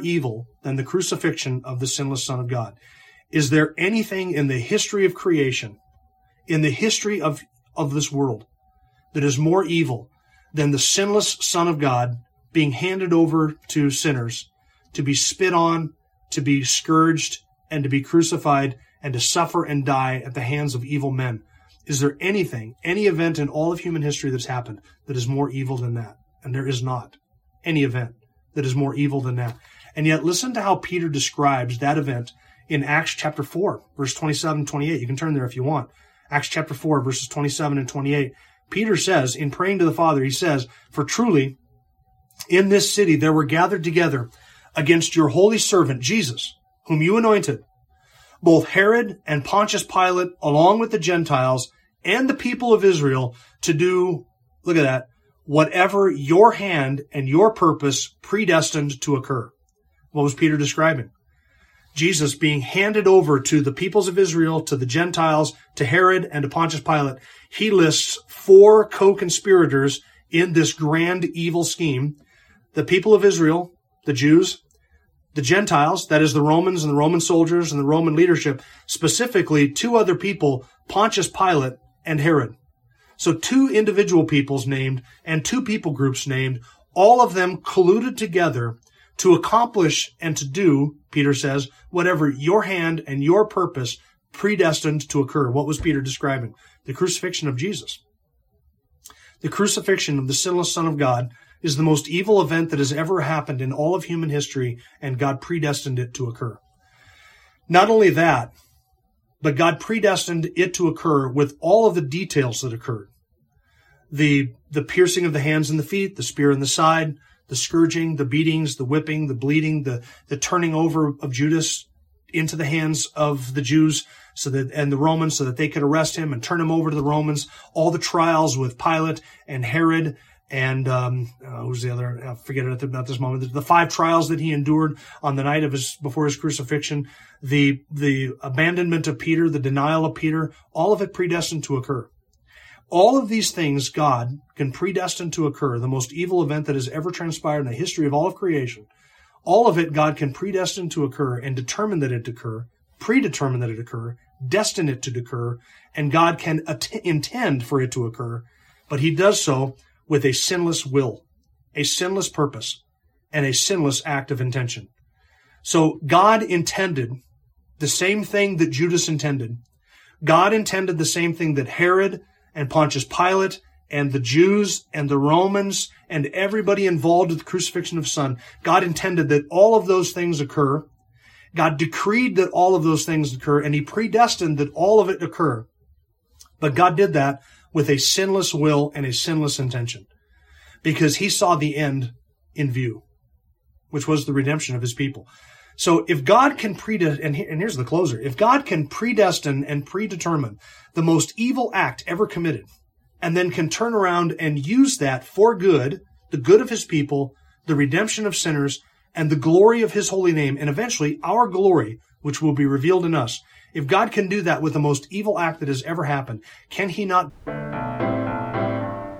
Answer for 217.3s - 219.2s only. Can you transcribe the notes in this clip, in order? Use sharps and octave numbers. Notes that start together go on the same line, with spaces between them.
D3 A3
B1
A2 G3 C4 E4
B1
A2 G3 C4 E4
G2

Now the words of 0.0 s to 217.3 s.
evil than the crucifixion of the sinless Son of God? Is there anything in the history of creation, in the history of, of this world, that is more evil than the sinless Son of God being handed over to sinners to be spit on, to be scourged, and to be crucified, and to suffer and die at the hands of evil men? Is there anything, any event in all of human history that's happened that is more evil than that? And there is not any event that is more evil than that. And yet, listen to how Peter describes that event in Acts chapter 4, verse 27 28. You can turn there if you want. Acts chapter 4, verses 27 and 28. Peter says, in praying to the Father, he says, For truly, in this city there were gathered together against your holy servant Jesus, whom you anointed, both Herod and Pontius Pilate, along with the Gentiles and the people of Israel, to do, look at that, whatever your hand and your purpose predestined to occur. What was Peter describing? Jesus being handed over to the peoples of Israel, to the Gentiles, to Herod, and to Pontius Pilate. He lists four co-conspirators in this grand evil scheme. The people of Israel, the Jews, the Gentiles, that is the Romans and the Roman soldiers and the Roman leadership, specifically two other people, Pontius Pilate and Herod. So two individual peoples named and two people groups named, all of them colluded together to accomplish and to do, Peter says, whatever your hand and your purpose predestined to occur. What was Peter describing? The crucifixion of Jesus. The crucifixion of the sinless Son of God is the most evil event that has ever happened in all of human history, and God predestined it to occur. Not only that, but God predestined it to occur with all of the details that occurred. The, the piercing of the hands and the feet, the spear in the side, the scourging, the beatings, the whipping, the bleeding, the, the turning over of Judas into the hands of the Jews so that, and the Romans so that they could arrest him and turn him over to the Romans, all the trials with Pilate and Herod and um, uh, who's the other? I forget it at, this moment. The five trials that he endured on the night of his before his crucifixion, the the abandonment of Peter, the denial of Peter, all of it predestined to occur. All of these things God can predestine to occur, the most evil event that has ever transpired in the history of all of creation. All of it God can predestine to occur and determine that it occur, predetermine that it occur, destine it to occur, and God can att- intend for it to occur, but he does so with a sinless will, a sinless purpose, and a sinless act of intention. So God intended the same thing that Judas intended. God intended the same thing that Herod and Pontius Pilate and the Jews and the Romans and everybody involved with the crucifixion of Son, God intended that all of those things occur. God decreed that all of those things occur and he predestined that all of it occur. But God did that with a sinless will and a sinless intention because he saw the end in view, which was the redemption of his people. So if God can predestine, and, and here's the closer, if God can predestine and predetermine the most evil act ever committed, and then can turn around and use that for good, the good of his people, the redemption of sinners, and the glory of his holy name, and eventually our glory, which will be revealed in us. If God can do that with the most evil act that has ever happened, can he not